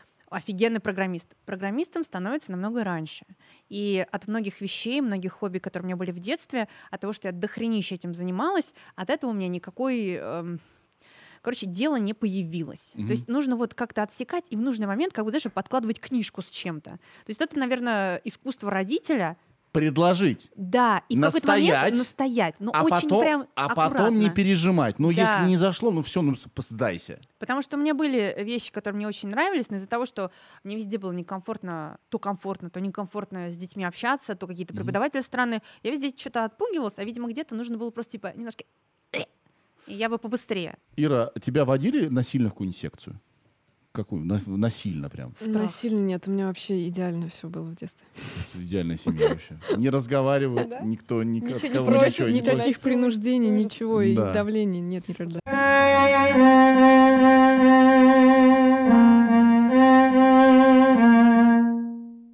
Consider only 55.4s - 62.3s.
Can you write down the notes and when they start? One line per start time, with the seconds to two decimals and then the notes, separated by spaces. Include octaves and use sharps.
55.52 C#4
56.36 C4
56.77 C4
57.19 C4
57.61 C4
58.87 A#3
59.29 A#3
59.72 C4
60.14 C4
60.98 A#3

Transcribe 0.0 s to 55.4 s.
офигенный программист. Программистом становится намного раньше. И от многих вещей, многих хобби, которые у меня были в детстве, от того, что я дохренище этим занималась, от этого у меня никакой... Эм, короче, дело не появилось. Mm-hmm. То есть нужно вот как-то отсекать и в нужный момент, как бы, знаешь, подкладывать книжку с чем-то. То есть это, наверное, искусство родителя, предложить. Да, и настоять, в момент настоять. Ну, а очень потом, прям А аккуратно. потом не пережимать. Ну, да. если не зашло, ну все, ну сдайся. Потому что у меня были вещи, которые мне очень нравились, но из-за того, что мне везде было некомфортно, то комфортно, то некомфортно с детьми общаться, то какие-то преподаватели mm-hmm. странные, я везде что-то отпугивалась, а, видимо, где-то нужно было просто, типа, немножко я бы побыстрее. Ира, тебя водили насильно в какую-нибудь секцию? Какую? Насильно прям? Страх. Насильно нет, у меня вообще идеально все было в детстве. Идеальная семья вообще. Не разговаривают, никто никого ничего не Никаких принуждений, ничего, и давлений нет никогда.